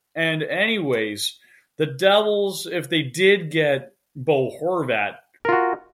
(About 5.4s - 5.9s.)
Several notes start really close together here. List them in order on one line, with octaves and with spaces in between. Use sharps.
A#4 F4 F#4